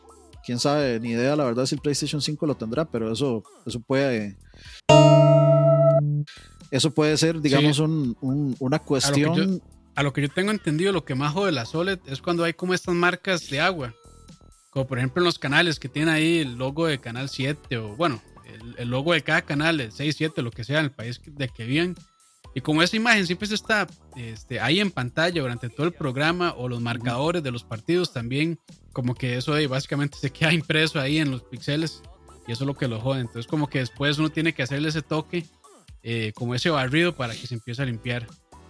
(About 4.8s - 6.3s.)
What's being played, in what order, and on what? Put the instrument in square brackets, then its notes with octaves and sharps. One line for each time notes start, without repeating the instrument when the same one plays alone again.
[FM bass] D3 [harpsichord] D#4 [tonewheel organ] E5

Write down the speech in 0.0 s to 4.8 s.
Quién sabe, ni idea la verdad si el PlayStation 5 lo tendrá, pero eso, eso puede,